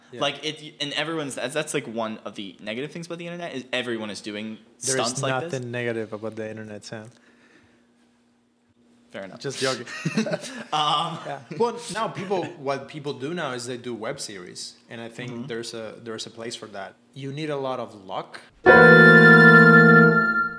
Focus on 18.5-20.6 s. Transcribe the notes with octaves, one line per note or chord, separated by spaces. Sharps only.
E3 A3 A#3 F#4 B4 C5 F6 A6